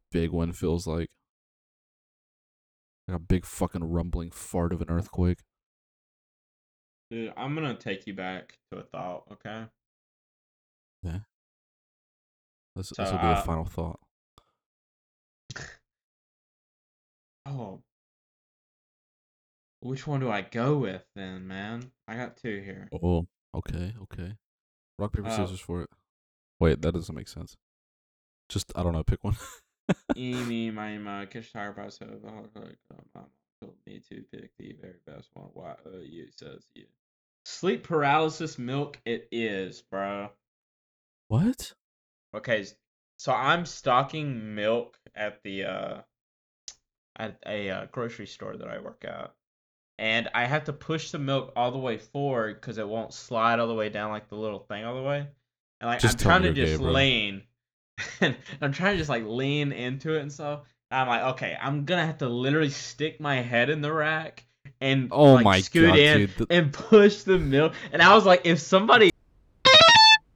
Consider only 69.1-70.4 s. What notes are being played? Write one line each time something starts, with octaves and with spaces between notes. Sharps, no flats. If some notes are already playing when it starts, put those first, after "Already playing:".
C5
D#5
E5
A#5
A5